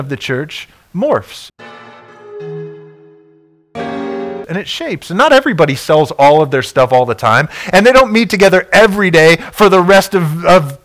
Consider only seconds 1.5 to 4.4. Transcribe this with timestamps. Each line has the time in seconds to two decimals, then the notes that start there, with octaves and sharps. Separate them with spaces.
1.59 A2 A4 D5
2.08 G#4
2.40 D#3
3.75 G#2 C#3 F3 A#3 C#4 G4